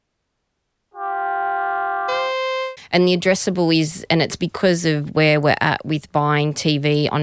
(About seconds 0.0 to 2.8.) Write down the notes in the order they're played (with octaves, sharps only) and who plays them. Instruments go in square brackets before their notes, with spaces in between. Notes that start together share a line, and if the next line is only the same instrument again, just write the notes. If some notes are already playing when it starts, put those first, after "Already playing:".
[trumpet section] F4 G4
[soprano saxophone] C5